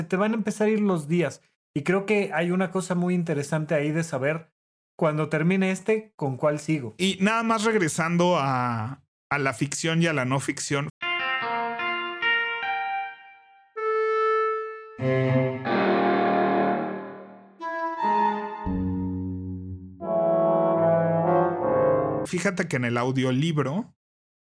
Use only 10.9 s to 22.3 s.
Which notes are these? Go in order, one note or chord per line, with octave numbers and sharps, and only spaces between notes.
F4
C4
A#3
F4
A#4
G5
A4
C3
A#2 G3
E4
G#3 A5 A#5
F#2
E3 F#3 G#3 A3 E4
G#2 E3
G2 F3 F#3
G#1 D#2 A2 C#3 C5